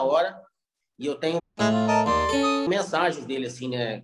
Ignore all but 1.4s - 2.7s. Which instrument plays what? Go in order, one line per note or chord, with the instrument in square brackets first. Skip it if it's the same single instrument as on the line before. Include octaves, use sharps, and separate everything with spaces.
[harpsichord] A2 [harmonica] G#3 E4
[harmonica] F4
A#4 D#5 A5
[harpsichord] D#2 [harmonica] D5 C6
[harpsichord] C#4 A4
[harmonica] D#6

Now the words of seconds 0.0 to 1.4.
hora. E eu tenho